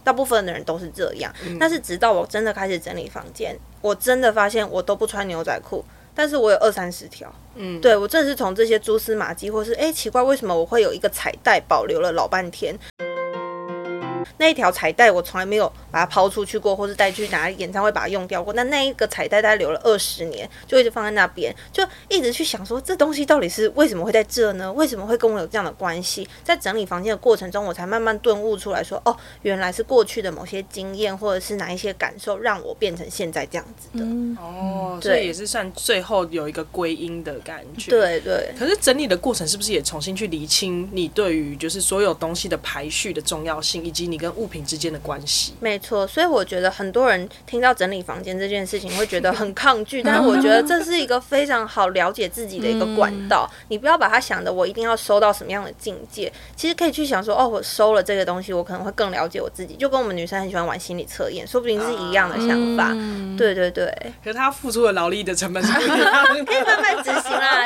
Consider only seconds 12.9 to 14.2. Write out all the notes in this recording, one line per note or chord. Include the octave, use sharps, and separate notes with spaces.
F3 C5
C5
F3 A#4
F3
F4
C3 E4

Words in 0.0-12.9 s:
大部分的人都是这样，但是直到我真的开始整理房间，我真的发现我都不穿牛仔裤。但是我有二三十条，嗯，对，我正是从这些蛛丝马迹，或是哎、欸、奇怪，为什么我会有一个彩带保留了老半天？